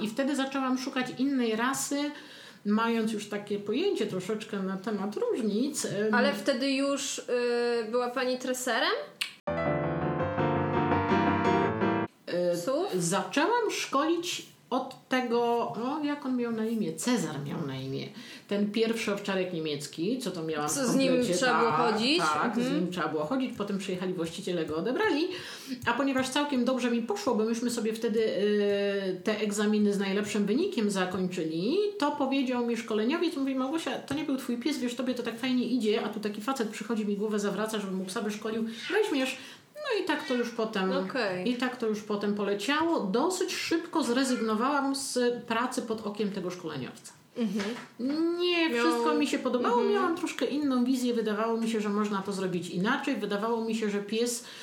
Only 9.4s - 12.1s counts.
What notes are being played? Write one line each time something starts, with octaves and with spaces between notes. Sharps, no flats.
E2 D5
E5
D3 F3 D5
E2
D3 F3
G2 C5
D3 F3 A#3
G2
D3 F3 A#3
G2 A#4
E3 G3 A#3
G2
E3 G3 A#3
G4
A2 A4
E3 G3 A#3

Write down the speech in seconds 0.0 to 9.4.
I wtedy zaczęłam szukać innej rasy, mając już takie pojęcie troszeczkę na temat różnic. Ale wtedy już y, była pani treserem